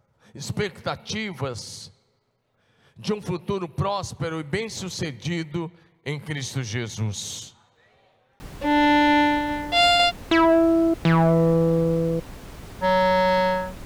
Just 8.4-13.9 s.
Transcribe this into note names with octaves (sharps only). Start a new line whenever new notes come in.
D4
F5
E4
E3
F#3